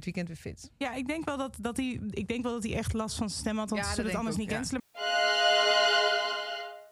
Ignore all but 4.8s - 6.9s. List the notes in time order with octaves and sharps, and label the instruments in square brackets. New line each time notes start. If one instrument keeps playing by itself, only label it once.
[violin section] G#4 D#5 F5 C6 F6 F#6